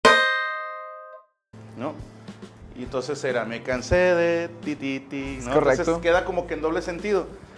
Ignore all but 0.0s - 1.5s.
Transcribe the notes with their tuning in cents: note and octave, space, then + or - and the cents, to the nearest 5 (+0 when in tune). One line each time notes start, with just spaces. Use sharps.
C5 +0 D#5 +0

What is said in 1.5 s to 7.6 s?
¿no? Y entonces era, me cansé de tititi, ¿no? correcto. Entonces queda como que en doble sentido.